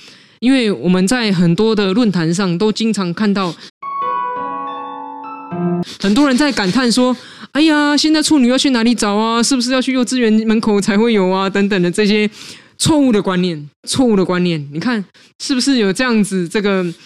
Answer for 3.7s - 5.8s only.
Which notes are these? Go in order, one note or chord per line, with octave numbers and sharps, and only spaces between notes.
C#6
B4
C#4
A5
E6
F3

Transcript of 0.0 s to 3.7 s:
因为我们在很多的论坛上都经常看到